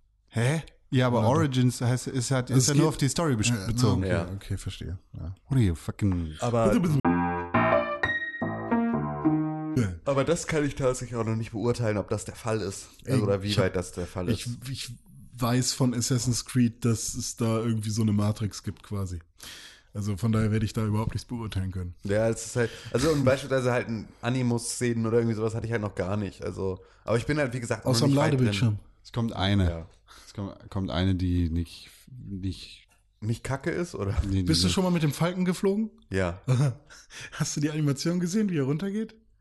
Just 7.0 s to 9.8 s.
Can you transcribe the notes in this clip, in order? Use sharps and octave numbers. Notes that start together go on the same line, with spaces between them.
F2
A#1
D5
A#6
A1
A#3
D2
D#3